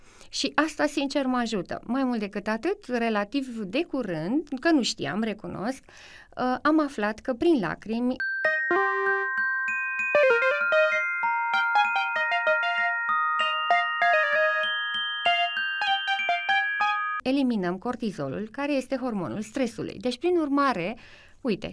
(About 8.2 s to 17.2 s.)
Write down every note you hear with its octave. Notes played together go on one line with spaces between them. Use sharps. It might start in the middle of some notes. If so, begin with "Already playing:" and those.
Already playing: G6
D#5 A#6
F4
G4 C6
G6
G6
D#7
D#7
D5
C5
A#4 F6
C5
D5
F6
D#5
C7
A#5
G5 F6
G#5
D#7
G5
D#5 A#6
F5
D#5 F6
F5
A#6
D#6
D#5 F7
F5 A#6
F5 G#6
D#5
D5
D#5 G#6
G7
G7
F5 F7
G6
G#5
G5 G7
G5
D7
F5
G5 G#6
G#5 D#6